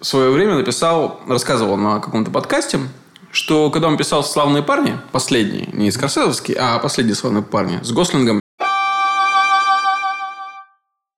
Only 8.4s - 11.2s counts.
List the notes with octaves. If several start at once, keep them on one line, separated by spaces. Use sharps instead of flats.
G5 D6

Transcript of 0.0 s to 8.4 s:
В свое время написал, рассказывал на каком-то подкасте, что когда он писал «Славные парни», последний, не Скорсезовский, а последний «Славные парни» с Гослингом